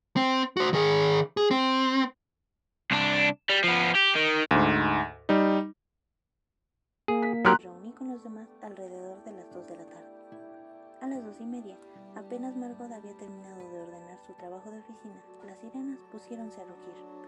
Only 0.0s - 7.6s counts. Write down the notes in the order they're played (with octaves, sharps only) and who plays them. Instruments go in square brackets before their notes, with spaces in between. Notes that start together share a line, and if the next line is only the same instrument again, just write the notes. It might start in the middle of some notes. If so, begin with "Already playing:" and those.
[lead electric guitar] C4
F#4 C5
D#3 G#4
G#4
C4
[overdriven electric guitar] C2 D4
G3
F3 B3
G4
D#3
[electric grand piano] D2 G#2
G3 D#4
[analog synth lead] A#3 [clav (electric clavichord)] G#4
[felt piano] B6
[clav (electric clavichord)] F#3 G4 A#4 [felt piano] A#5 C6 F#6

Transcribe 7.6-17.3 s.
reuní con los demás alrededor de las 2 de la tarde. A las dos y media, apenas Margot había terminado de ordenar su trabajo de oficina, las sirenas pusiéronse a rugir.